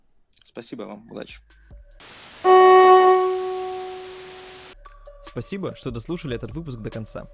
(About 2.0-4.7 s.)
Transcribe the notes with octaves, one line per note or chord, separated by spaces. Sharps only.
F#4